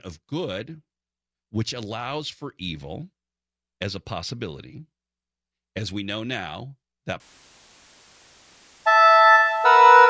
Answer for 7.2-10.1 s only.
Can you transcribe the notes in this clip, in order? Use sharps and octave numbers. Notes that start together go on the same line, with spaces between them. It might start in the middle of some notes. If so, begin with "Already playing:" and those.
E5 A5
A#4 B4 F#5 E6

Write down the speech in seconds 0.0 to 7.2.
of good, which allows for evil as a possibility. As we know now, that